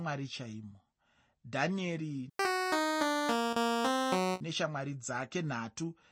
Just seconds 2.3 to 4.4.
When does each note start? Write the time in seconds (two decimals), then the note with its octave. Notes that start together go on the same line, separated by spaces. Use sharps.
2.39 G4
2.45 F#4
2.72 D#4
3.01 D4
3.29 A#3
3.56 A#3
3.84 C4
4.12 F#3